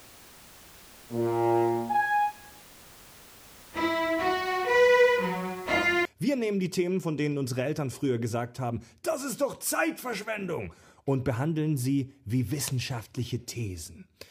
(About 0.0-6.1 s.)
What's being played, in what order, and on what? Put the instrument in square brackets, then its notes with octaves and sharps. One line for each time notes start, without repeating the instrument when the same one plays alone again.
[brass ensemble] A#2
G#5
[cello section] E4
F#4
B4
F#3
F4